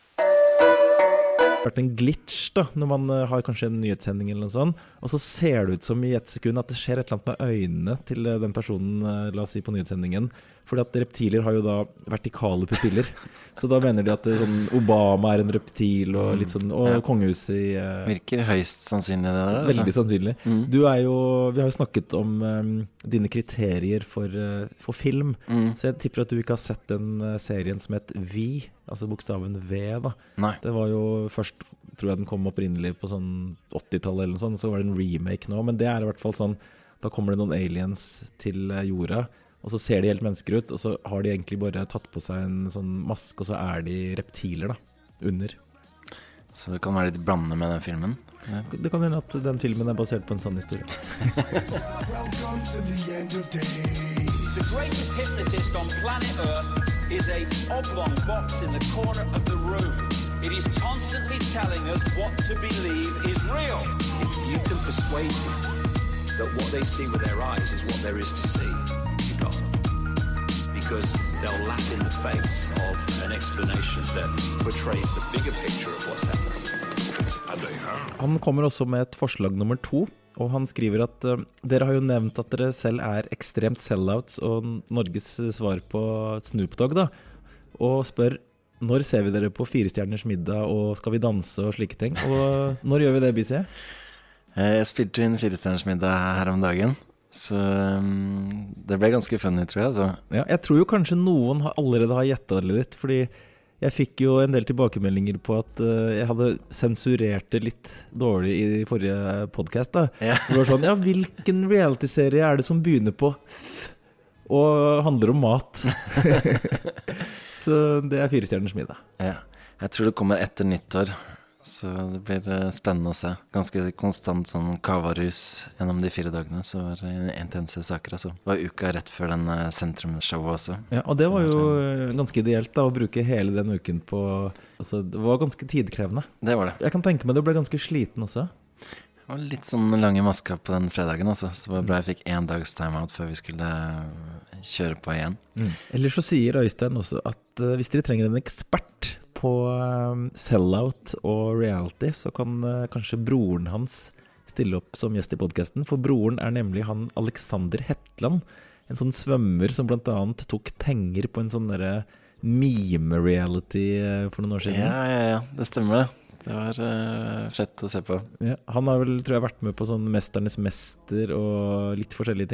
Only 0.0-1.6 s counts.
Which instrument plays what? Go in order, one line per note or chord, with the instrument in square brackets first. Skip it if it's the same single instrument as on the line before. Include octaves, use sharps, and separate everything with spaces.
[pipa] F#3 [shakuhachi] D5 E5
[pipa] B3 E4 B4
F#3
B3 E4 B4